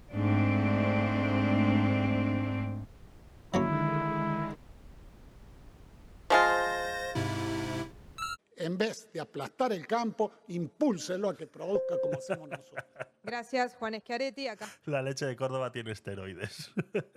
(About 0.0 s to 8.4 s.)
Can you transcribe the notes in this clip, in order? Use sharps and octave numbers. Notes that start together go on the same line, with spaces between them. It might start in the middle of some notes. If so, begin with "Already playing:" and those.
G#2 A3 C4 D4
D3 D#3 F#3 G#3 A#3 C#4 E4
F3 G#3 F4 C5 A#6
G#2 C3 E4
E6 F6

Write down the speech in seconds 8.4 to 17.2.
en vez de aplastar el campo, impúlselo a que produzca como hacemos nosotros. Gracias, Juan Schiaretti. Acá. La leche de Córdoba tiene esteroides,